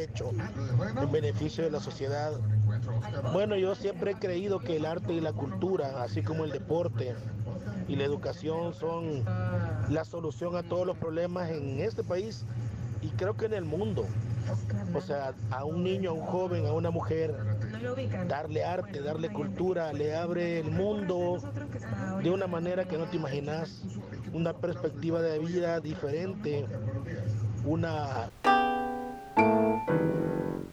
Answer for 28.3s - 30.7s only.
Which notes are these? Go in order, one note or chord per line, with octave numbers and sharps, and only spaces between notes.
C#3 B3 G4
A2 A3 A#3 A5 D7
F#1 G2 D#3 E3 B4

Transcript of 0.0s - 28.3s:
hecho en beneficio de la sociedad. Bueno, yo siempre he creído que el arte y la cultura, así como el deporte y la educación son la solución a todos los problemas en este país y creo que en el mundo. O sea, a un niño, a un joven, a una mujer, darle arte, darle cultura, le abre el mundo de una manera que no te imaginas, una perspectiva de vida diferente, una,